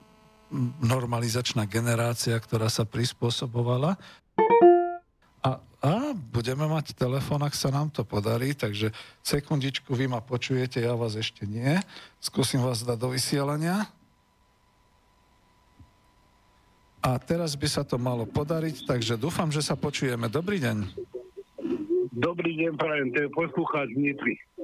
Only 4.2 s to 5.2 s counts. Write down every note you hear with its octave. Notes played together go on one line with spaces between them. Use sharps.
A4
A#4
F4